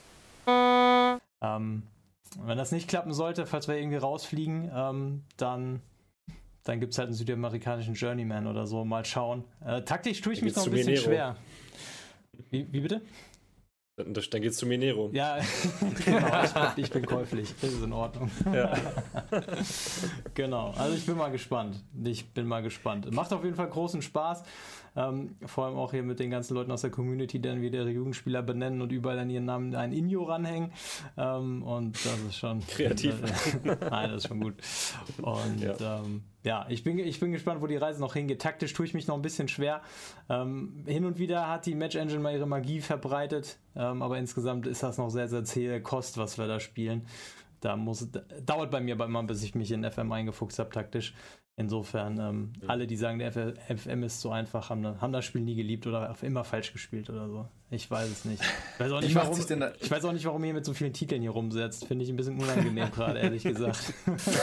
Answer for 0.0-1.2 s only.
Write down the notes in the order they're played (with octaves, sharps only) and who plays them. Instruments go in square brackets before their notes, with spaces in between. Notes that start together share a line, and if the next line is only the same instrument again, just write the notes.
[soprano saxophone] B3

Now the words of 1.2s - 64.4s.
Ähm, wenn das nicht klappen sollte, falls wir irgendwie rausfliegen, ähm, dann, dann gibt es halt einen südamerikanischen Journeyman oder so. Mal schauen. Äh, taktisch tue ich mich noch ein bisschen schwer. Wie, wie bitte? Dann, dann geht's zu Minero. Ja, genau, ich bin, ich bin, käuflich. Das ist in Ordnung. Ja. genau, also ich bin mal gespannt. Ich bin mal gespannt. Macht auf jeden Fall großen Spaß. Ähm, vor allem auch hier mit den ganzen Leuten aus der Community, die dann wieder ihre Jugendspieler benennen und überall an ihren Namen ein Injo ranhängen. Ähm, und das ist schon. Kreativ. Äh, nein, das ist schon gut. Und ja. Ähm, ja, ich bin, ich bin gespannt, wo die Reise noch hingeht. Taktisch tue ich mich noch ein bisschen schwer. Ähm, hin und wieder hat die Match Engine mal ihre Magie verbreitet, ähm, aber insgesamt ist das noch sehr, sehr zähe Kost, was wir da spielen. Da muss, dauert bei mir mal, bis ich mich in FM eingefuchst habe, taktisch. Insofern, ähm, ja. alle, die sagen, der FM ist so einfach, haben, haben, das Spiel nie geliebt oder auf immer falsch gespielt oder so. Ich weiß es nicht. Ich weiß auch nicht, warum, ich weiß auch nicht, warum ihr mit so vielen Titeln hier rumsetzt. Finde ich ein bisschen unangenehm gerade, ehrlich gesagt.